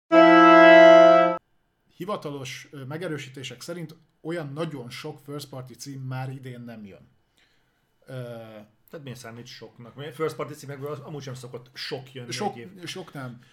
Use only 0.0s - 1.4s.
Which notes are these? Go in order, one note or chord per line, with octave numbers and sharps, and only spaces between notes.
F3 E4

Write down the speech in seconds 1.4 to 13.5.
hivatalos megerősítések szerint olyan nagyon sok first party cím már idén nem jön. Tehát mi számít soknak? First party címekből amúgy sem szokott sok jönni sok, sok nem.